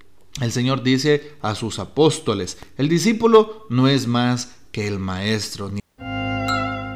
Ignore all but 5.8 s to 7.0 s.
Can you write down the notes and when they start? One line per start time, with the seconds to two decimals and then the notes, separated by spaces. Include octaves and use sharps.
6.02 G#1 C4 F5
6.48 E6 F6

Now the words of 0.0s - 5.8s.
El Señor dice a sus apóstoles, el discípulo no es más que el maestro, ni